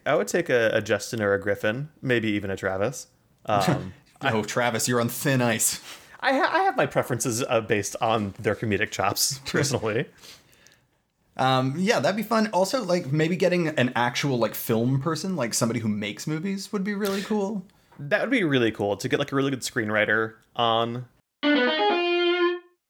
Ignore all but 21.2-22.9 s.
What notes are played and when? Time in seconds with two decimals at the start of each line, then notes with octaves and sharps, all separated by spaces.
21.44 D4
21.56 B3
21.67 D#4
21.79 G#4
21.91 F4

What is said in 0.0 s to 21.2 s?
I would take a, a Justin or a Griffin, maybe even a Travis. Um, Oh, Travis, you're on thin ice. I, ha- I have my preferences uh, based on their comedic chops personally. Um, yeah, that'd be fun. Also, like maybe getting an actual like film person, like somebody who makes movies, would be really cool. That would be really cool to get like a really good screenwriter on.